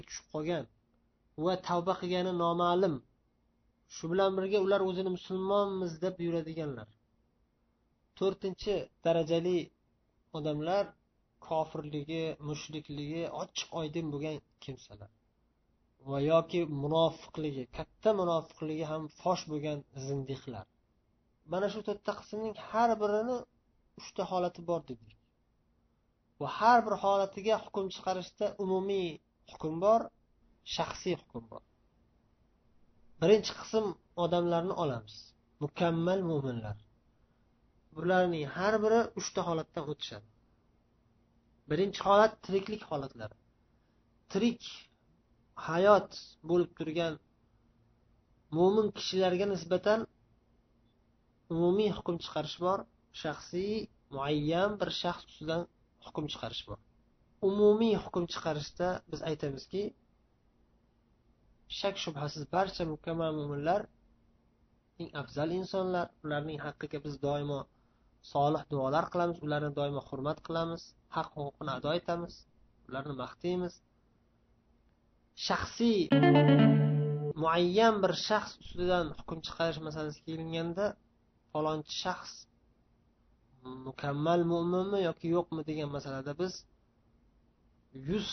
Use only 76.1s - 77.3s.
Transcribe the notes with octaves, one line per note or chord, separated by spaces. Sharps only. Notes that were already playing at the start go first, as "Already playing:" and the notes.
D3 C#4
F4
D4
C#4
A3